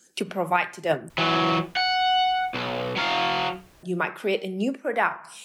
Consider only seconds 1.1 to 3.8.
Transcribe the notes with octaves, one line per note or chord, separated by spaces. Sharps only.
E3 F#3
F#5
B1
F#3 F5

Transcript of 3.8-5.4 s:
You might create a new product.